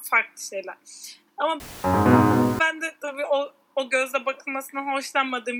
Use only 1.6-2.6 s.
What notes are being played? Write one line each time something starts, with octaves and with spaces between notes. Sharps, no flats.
F#2
G#2
B2
G#2
B2